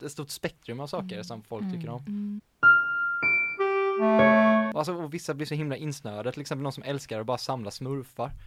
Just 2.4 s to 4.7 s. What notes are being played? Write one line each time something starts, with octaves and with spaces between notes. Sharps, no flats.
F6
D7
G4
A3
C#5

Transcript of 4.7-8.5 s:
Och, alltså, och vissa blir så himla insnöade, till exempel någon som älskar att bara samla smurfar.